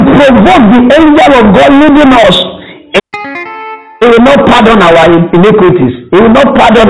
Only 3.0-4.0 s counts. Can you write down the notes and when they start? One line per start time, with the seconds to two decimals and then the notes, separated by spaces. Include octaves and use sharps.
3.14 G#4
3.24 C#4
3.35 F4
3.46 A4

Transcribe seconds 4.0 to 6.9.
will not pardon our iniquities. He will not pardon